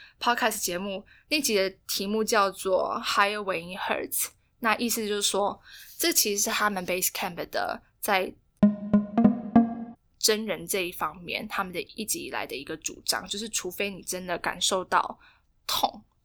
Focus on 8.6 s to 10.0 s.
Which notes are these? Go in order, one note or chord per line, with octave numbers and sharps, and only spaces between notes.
G#3
G#3
A#3
G#3 B3
A#3 C#4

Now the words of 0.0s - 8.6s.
podcast 节目那集的题目叫做 Higher When It Hurts，那意思就是说，这其实是他们 Base Camp 的在。